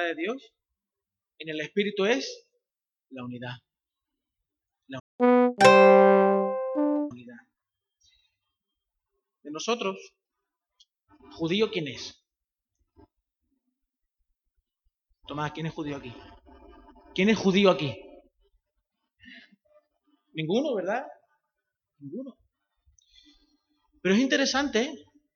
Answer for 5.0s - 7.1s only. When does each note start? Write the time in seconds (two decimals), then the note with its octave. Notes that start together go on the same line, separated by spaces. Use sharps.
5.21 B3
5.61 G3 C5 G5
6.76 D4